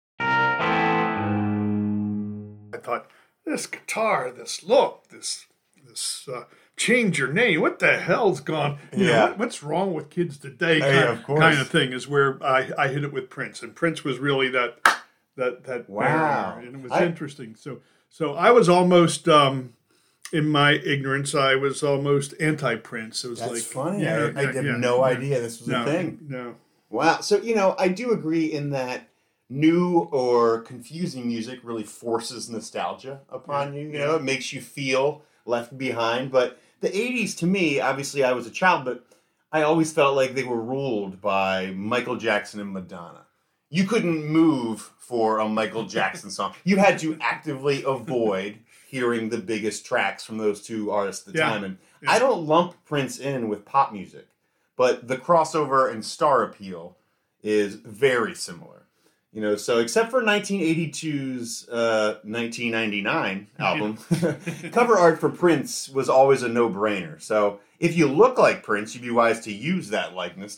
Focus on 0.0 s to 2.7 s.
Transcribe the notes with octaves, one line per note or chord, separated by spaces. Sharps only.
C2 A#4
E3 A3 B3 C4 E4
G#2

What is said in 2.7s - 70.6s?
I thought this guitar, this look, this this uh, change your name. What the hell's gone? You know, Yeah. what, what's wrong with kids today? Yeah, kind, of course. kind of thing is where I, I hit it with Prince, and Prince was really that that that Wow. barrier, and it was I- interesting. So so I was almost. Um, in my ignorance, I was almost anti-Prince. It was That's like, funny. yeah, I, I had yeah, no yeah. idea this was No, a thing. no, Wow. So you know, I do agree in that new or confusing music really forces nostalgia upon you. You know, it makes you feel left behind. But the '80s, to me, obviously, I was a child, but I always felt like they were ruled by Michael Jackson and Madonna. You couldn't move for a Michael Jackson song. You had to actively avoid hearing the biggest tracks from those two artists at the Yeah. time. And I don't lump Prince in with pop music, but the crossover and star appeal is very similar. You know, so except for 1982's uh, 1999 album, cover art for Prince was always a no-brainer. So if you look like Prince, you'd be wise to use that likeness